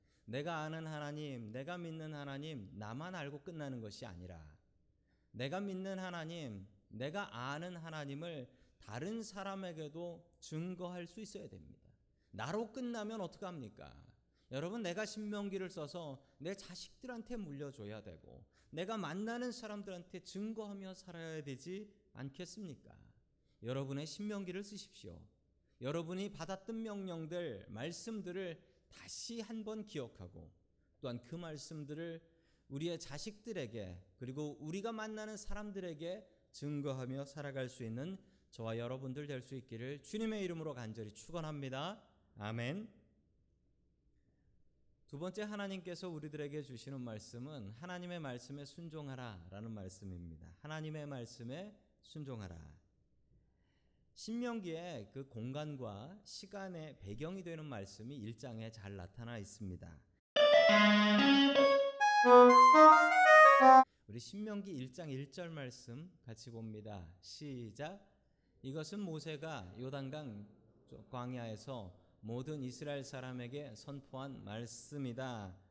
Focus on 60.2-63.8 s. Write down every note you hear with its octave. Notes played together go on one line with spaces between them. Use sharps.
D5
E5
G#3
C#4
C#5
G#5
B3
C6
D#4
F5
F#5
D#5
C#5
C4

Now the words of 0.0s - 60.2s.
내가 아는 하나님, 내가 믿는 하나님, 나만 알고 끝나는 것이 아니라 내가 믿는 하나님, 내가 아는 하나님을 다른 사람에게도 증거할 수 있어야 됩니다. 나로 끝나면 어떡합니까? 여러분, 내가 신명기를 써서 내 자식들한테 물려줘야 되고, 내가 만나는 사람들한테 증거하며 살아야 되지 않겠습니까? 여러분의 신명기를 쓰십시오. 여러분이 받았던 명령들, 말씀들을 다시 한번 기억하고 또한 그 말씀들을 우리의 자식들에게 그리고 우리가 만나는 사람들에게 증거하며 살아갈 수 있는 저와 여러분들 될 수 있기를 주님의 이름으로 간절히 축원합니다. 아멘. 두 번째 하나님께서 우리들에게 주시는 말씀은 하나님의 말씀에 순종하라라는 말씀입니다. 하나님의 말씀에 순종하라. 신명기에 그 공간과 시간의 배경이 되는 말씀이 1장에 잘 나타나 있습니다.